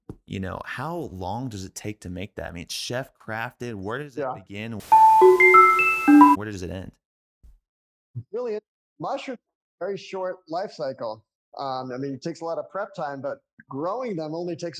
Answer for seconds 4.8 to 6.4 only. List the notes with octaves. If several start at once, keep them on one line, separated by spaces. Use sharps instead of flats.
A5
F#4
C7
E6
E7
D4
B5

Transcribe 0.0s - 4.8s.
you know, how long does it take to make that? I mean, chef crafted. Where does it yeah. begin?